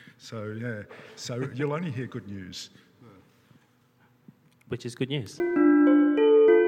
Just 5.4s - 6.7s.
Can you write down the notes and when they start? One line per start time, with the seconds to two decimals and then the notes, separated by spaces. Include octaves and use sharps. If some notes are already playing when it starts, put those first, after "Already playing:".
Already playing: F4
5.56 D4
5.87 C5
6.17 A4
6.48 F4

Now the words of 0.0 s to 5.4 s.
So yeah, so you'll only hear good news. Which is good news.